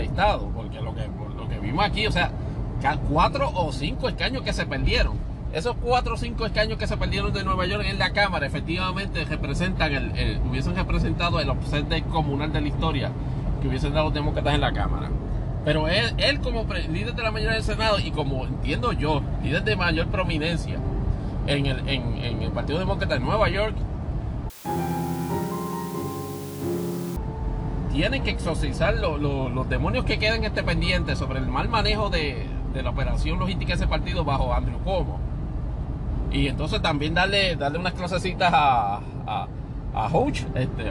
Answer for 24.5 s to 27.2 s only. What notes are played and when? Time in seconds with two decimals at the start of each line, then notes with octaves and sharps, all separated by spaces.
24.65 F1 E2 C3 F3 G#5
24.79 G5
24.91 G#5
25.30 F2 C#3 G3 A#5
25.51 C6
25.73 A#5
25.94 G1 F2 C#3 C6
26.60 F1 F2 C#3 F3 G#3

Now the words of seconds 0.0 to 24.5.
estado, porque lo que, lo que vimos aquí, o sea, cuatro o cinco escaños que se perdieron, esos cuatro o cinco escaños que se perdieron de Nueva York en la Cámara efectivamente representan el, hubiesen representado el obsente comunal de la historia que hubiesen dado los demócratas en la Cámara. Pero él, él como líder de la mayoría del Senado y como entiendo yo, líder de mayor prominencia en el, en, el Partido Demócrata de Nueva York,